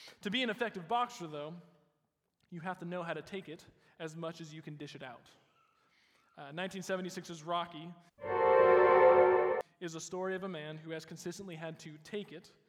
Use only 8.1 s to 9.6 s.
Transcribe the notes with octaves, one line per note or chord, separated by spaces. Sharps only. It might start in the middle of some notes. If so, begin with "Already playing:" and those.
F#4 G4 A4 A#4 C5 D5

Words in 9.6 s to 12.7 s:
is a story of a man who has consistently had to take it